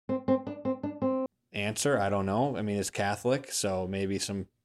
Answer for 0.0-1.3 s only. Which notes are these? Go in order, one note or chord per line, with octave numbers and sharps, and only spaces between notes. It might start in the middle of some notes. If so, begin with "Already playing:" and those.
C4
C4
D4
C4
D4
C4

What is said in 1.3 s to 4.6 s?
answer. I don't know. I mean, it's Catholic, so maybe some